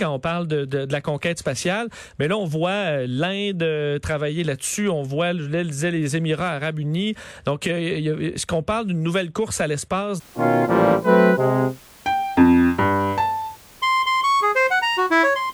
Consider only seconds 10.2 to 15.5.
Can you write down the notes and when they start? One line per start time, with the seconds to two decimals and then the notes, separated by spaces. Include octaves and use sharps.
10.38 B2 D#3 C#4 F4
10.68 A1 A#2 E3 F3 G3
11.05 F#3 A3 C4 B4
11.38 C3 G#3
12.06 G5
12.37 F2
12.78 G2
13.18 A5
13.82 C6
14.06 C6
14.24 C#6
14.42 G#4
14.56 C5
14.71 F#5
14.82 A#5
14.98 F#4
15.11 E4
15.23 C#5
15.36 C6